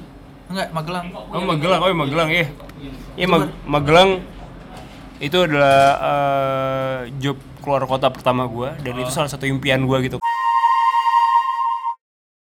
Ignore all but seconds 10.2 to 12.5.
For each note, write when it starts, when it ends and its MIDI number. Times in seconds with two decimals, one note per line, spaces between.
10.23 11.89 82
10.23 11.89 84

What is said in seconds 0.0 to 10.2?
Enggak Magelang. Oh Magelang, oh iya, Magelang ya. Iya Mag- Magelang itu adalah eh, job keluar kota pertama gua dan itu salah satu impian gua gitu.